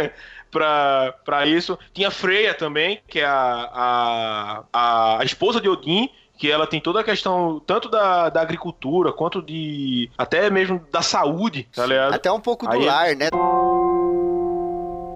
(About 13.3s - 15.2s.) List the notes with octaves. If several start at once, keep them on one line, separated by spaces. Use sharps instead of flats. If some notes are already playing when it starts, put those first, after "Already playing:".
F3 F#3 C5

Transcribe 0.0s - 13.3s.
Pra, pra isso. Tinha Freya também, que é a, a, a esposa de Odin, que ela tem toda a questão tanto da, da agricultura quanto de até mesmo da saúde, tá ligado? Até um pouco do Aí- lar, né?